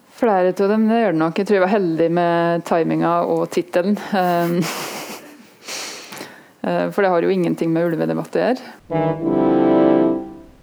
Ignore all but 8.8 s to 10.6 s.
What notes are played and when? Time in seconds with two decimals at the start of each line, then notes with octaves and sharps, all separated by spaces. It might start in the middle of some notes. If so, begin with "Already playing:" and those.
8.90 G2 D#3 E3
9.22 D3 F3 G3 C4 E4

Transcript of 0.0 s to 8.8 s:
Flere av dem det gjør det nok. Jeg tror jeg var heldig med timinga og tittelen. Um, for det har jo ingenting med ulvedebatt å gjøre.